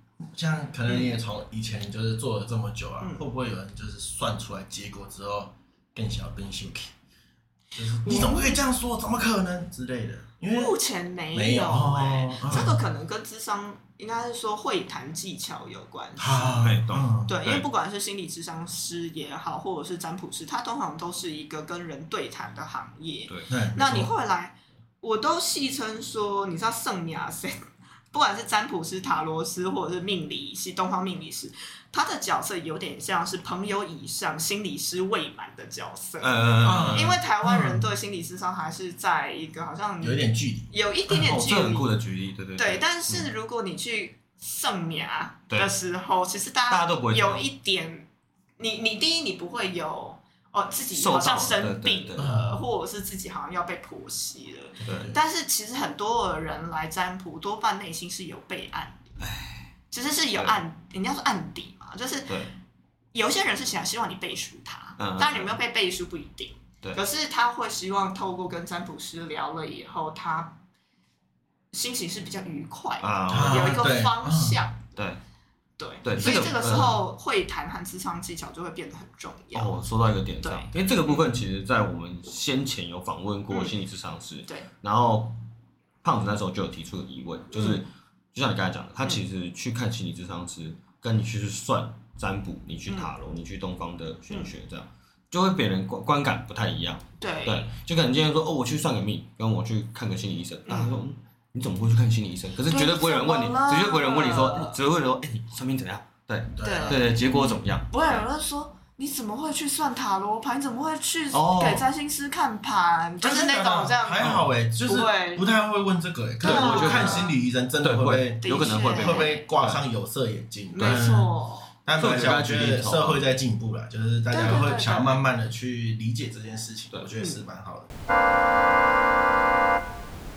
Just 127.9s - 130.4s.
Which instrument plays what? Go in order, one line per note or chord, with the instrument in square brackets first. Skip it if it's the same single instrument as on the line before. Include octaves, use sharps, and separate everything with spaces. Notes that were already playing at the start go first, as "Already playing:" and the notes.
[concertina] A#3 C4 D4 B4 F5